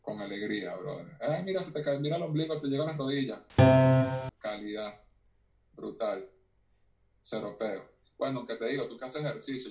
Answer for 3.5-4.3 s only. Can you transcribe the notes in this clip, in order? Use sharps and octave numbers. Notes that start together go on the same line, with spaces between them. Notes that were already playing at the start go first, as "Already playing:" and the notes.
C3